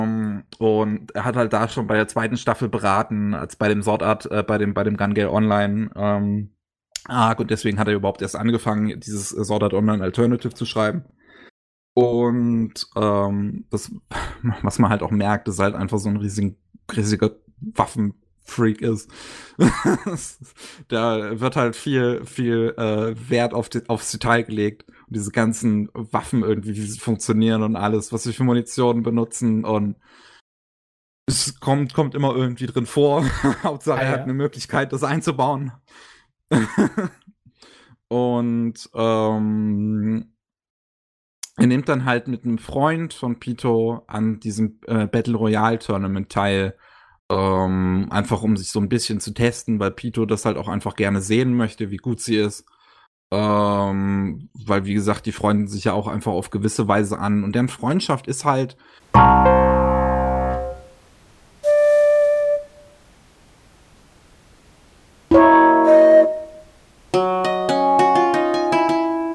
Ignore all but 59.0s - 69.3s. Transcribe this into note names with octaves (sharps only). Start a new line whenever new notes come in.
C2 A5 A#5 C#6 F6
C5
D5
F#3 A#3 D#4 E4 C#5
D#5
F#3
D#5
C#4
F#4
F4
D#4
G#5
E4
E4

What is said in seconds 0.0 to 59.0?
Um, und er hat halt da schon bei der zweiten Staffel beraten, als bei dem Sword Art, äh, bei dem, bei dem Gun Gale Online, ähm, arg und deswegen hat er überhaupt erst angefangen, dieses Sword Art Online Alternative zu schreiben. Und ähm, das, was man halt auch merkt, ist halt einfach so ein riesig, riesiger Waffenfreak ist. da wird halt viel, viel äh, Wert auf die, aufs Detail gelegt. Und diese ganzen Waffen irgendwie, wie sie funktionieren und alles, was sie für Munition benutzen und es kommt, kommt immer irgendwie drin vor. Hauptsache, er hat eine Möglichkeit, das einzubauen. und ähm, er nimmt dann halt mit einem Freund von Pito an diesem äh, Battle Royale Tournament teil. Ähm, einfach um sich so ein bisschen zu testen, weil Pito das halt auch einfach gerne sehen möchte, wie gut sie ist. Ähm, weil, wie gesagt, die freunden sich ja auch einfach auf gewisse Weise an. Und deren Freundschaft ist halt,